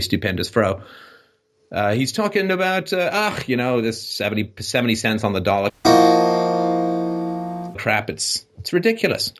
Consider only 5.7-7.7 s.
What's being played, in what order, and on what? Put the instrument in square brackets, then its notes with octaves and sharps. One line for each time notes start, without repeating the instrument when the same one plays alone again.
[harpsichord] F3 A#3 D#4 F#4 [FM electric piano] E4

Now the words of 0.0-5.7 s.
stupendous fro. Uh, he's talking about, uh, ah, you know, this 70, 70 cents on the dollar